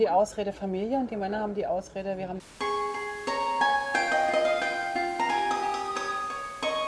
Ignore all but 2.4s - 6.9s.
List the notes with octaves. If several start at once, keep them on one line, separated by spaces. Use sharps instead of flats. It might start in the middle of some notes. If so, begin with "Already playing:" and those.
G#4 C#6
G#4
C#5 A#5
C#5 G#5
F4 G5
D#5
F4
D#5
F5
F4 G5
F4
A#5
G4 G#5
D#6
G4
D#6
C#5 D#6
C#5
D#5 C#6